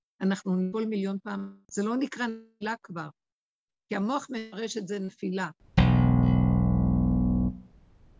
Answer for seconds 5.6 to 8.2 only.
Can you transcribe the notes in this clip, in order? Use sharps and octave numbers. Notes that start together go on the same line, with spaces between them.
E1 B1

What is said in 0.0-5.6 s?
אנחנו ניפול מיליון פעם, זה לא נקרא נפילה כבר, כי המוח מפרש את זה נפילה,